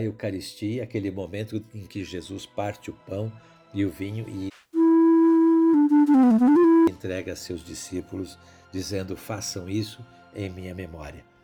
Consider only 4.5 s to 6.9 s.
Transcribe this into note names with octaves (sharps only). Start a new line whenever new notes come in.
E4
D4
D4
D4
C4
B3
A3
B3
D4
F4
E4